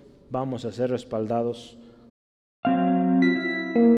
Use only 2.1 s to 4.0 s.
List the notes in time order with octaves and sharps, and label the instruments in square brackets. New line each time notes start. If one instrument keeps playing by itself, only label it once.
[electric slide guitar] F#3 C4 F5
[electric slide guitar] F4 [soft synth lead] B6
[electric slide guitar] E4
[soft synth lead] A#3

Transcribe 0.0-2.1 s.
vamos a ser respaldados